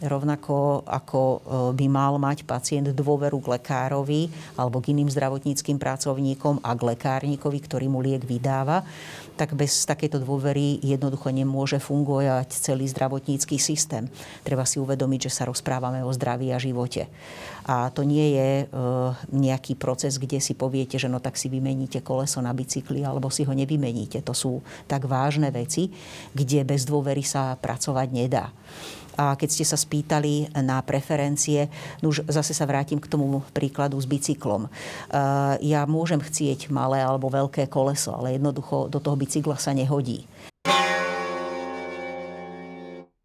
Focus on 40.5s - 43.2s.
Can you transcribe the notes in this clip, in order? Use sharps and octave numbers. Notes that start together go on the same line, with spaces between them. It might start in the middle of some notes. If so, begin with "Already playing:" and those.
F2 F#3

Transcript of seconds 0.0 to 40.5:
Rovnako ako e, by mal mať pacient dôveru k lekárovi alebo k iným zdravotníckým pracovníkom a k lekárnikovi, ktorý mu liek vydáva, tak bez takéto dôvery jednoducho nemôže fungovať celý zdravotnícky systém. Treba si uvedomiť, že sa rozprávame o zdraví a živote. A to nie je e, nejaký proces, kde si poviete, že no tak si vymeníte koleso na bicykli alebo si ho nevymeníte. To sú tak vážne veci, kde bez dôvery sa pracovať nedá. A keď ste sa spýtali na preferencie, no už zase sa vrátim k tomu príkladu s bicyklom. E, ja môžem chcieť malé alebo veľké koleso, ale jednoducho do toho bicykla sa nehodí.